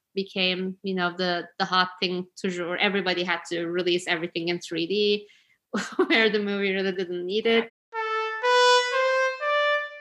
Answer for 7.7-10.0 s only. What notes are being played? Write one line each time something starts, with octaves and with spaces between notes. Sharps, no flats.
A4
B4
C5
D5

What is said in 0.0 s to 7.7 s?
became you know the the hot thing toujours everybody had to release everything in 3d where the movie really didn't need it.